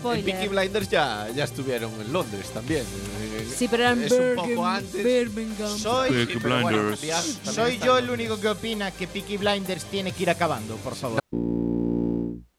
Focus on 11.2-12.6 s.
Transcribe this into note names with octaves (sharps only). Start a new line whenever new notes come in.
A#1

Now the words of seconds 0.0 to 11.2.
Peaky Blinders ya, ya estuvieron en Londres también. Sí, pero eran es un Birmingham, poco antes. Birmingham. Soy, Peaky pero bueno, Blinders. soy yo el único que opina que Peaky Blinders tiene que ir acabando, por favor.